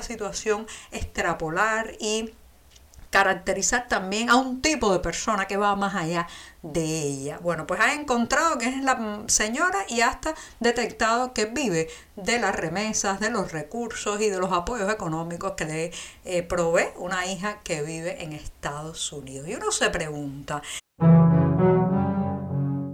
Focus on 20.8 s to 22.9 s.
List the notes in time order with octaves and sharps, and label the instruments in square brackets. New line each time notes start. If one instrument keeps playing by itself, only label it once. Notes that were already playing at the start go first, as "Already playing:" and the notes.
[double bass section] F#2 C#3 E3
F#2 C#3 E3
E2 B2 F#3
F#2 C#3 G3
F#2 C#3
F#2 C#3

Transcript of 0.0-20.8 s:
situación extrapolar y caracterizar también a un tipo de persona que va más allá de ella. Bueno, pues ha encontrado que es la señora y hasta detectado que vive de las remesas, de los recursos y de los apoyos económicos que le eh, provee una hija que vive en Estados Unidos. Y uno se pregunta,